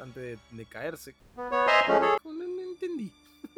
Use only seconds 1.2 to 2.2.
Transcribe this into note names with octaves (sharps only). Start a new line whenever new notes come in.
B3
B3 C#5
C5 D#5 E5 G#5 A#5 C6
F3 G#3 A3 C#4
G#4 A4 C#5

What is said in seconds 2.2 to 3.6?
No, no- no entendí.